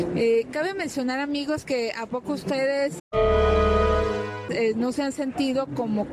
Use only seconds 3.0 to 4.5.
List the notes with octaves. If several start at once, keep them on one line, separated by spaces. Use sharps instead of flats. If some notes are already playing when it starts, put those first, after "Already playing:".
D1 G#2 G#3 A3 B4 D#5